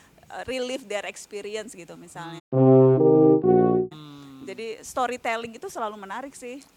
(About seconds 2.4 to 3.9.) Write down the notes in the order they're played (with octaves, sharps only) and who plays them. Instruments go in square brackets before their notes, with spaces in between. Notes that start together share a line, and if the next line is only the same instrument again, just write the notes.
[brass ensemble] C3
C3 D#3 D#4 G4 A#4
A#1 F#4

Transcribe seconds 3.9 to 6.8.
Hmm. Jadi storytelling itu selalu menarik sih.